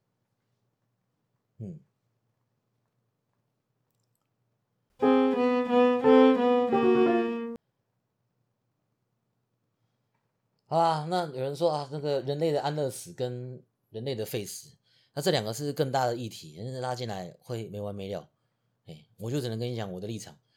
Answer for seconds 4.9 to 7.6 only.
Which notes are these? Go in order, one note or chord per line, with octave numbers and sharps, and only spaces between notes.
C4 G#4
B3
B3
C4 A4
B3
A#3 G4
F#4
F#4
F4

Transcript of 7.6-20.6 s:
啊，那有人说啊，那个人类的安乐死跟人类的废死，那这两个是更大的议题，人拉进来会没完没了。哎，我就只能跟你讲我的立场，